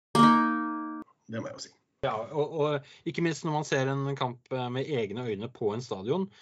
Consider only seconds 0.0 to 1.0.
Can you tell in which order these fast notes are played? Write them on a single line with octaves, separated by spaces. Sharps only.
A#3 A#4 D#4